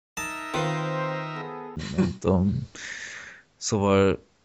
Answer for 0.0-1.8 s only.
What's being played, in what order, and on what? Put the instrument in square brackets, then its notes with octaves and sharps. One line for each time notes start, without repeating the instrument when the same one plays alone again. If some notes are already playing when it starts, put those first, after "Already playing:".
[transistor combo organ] D#4 A#4 E5 [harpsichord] A5
[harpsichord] D#3 [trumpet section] C4 C5 [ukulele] F4 B4 F5
[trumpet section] B3 G#4 A4